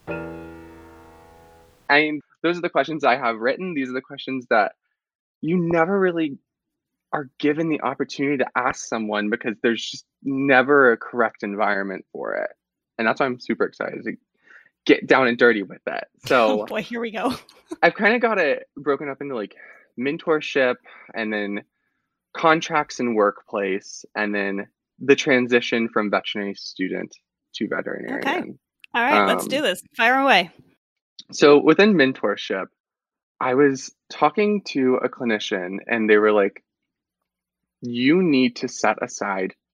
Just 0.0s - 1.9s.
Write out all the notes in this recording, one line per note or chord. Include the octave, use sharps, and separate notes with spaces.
E2 A#4 D5 F6 D#7 E7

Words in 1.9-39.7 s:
I mean, those are the questions I have written. These are the questions that you never really are given the opportunity to ask someone because there's just never a correct environment for it. And that's why I'm super excited to get down and dirty with it. oh So boy, here we go. I've kind of got it broken up into like mentorship and then contracts and workplace and then the transition from veterinary student to veterinarian. Okay. All right, let's Um, do this. Fire away. So within mentorship, I was talking to a clinician and they were like, you need to set aside